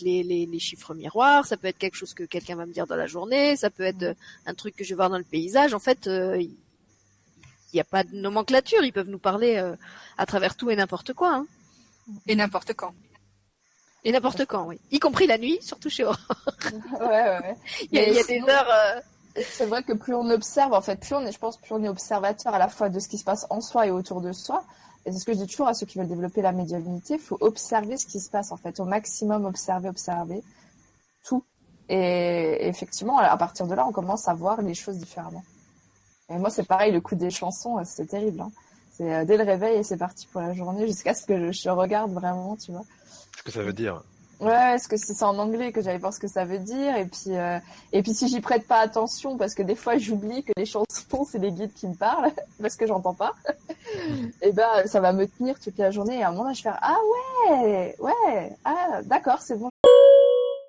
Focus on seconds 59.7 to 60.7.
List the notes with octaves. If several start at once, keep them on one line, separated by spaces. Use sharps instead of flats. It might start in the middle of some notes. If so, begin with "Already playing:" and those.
B4 C#5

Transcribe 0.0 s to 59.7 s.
les, les, les, chiffres miroirs, ça peut être quelque chose que quelqu'un va me dire dans la journée, ça peut être euh, un truc que je vais voir dans le paysage. En fait, euh, il n'y a pas de nomenclature. Ils peuvent nous parler euh, à travers tout et n'importe quoi. Hein. Et n'importe quand. Et n'importe quand, oui. Y compris la nuit, surtout chez Aurore. ouais, ouais, Il y a, il y a des heures... C'est vrai que plus on observe, en fait, plus on est, je pense, plus on est observateur à la fois de ce qui se passe en soi et autour de soi, et c'est ce que je dis toujours à ceux qui veulent développer la médiumnité, il faut observer ce qui se passe en fait, au maximum observer, observer tout. Et effectivement, à partir de là, on commence à voir les choses différemment. Et moi, c'est pareil, le coup des chansons, euh, c'est terrible. Hein. C'est euh, dès le réveil et c'est parti pour la journée jusqu'à ce que je, regarde vraiment, tu vois. Ce que ça veut dire. Ouais, est-ce que c'est en anglais que j'allais voir ce que ça veut dire et puis euh, et puis si j'y prête pas attention parce que des fois j'oublie que les chansons c'est les guides qui me parlent parce que j'entends pas. et ben ça va me tenir toute la journée et à un moment je vais faire ah ouais ouais ah d'accord c'est bon